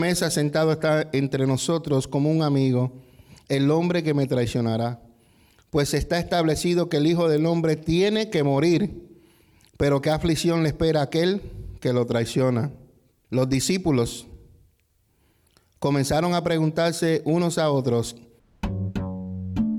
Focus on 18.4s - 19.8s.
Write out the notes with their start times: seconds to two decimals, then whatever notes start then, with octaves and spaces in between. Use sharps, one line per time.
18.63 G2 F#3
18.95 F#2
19.56 A3 D4